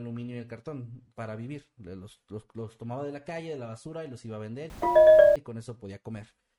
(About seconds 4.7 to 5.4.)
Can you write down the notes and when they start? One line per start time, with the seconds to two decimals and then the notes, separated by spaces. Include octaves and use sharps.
4.82 F4 F5
4.95 D#5
5.07 D#5
5.19 D5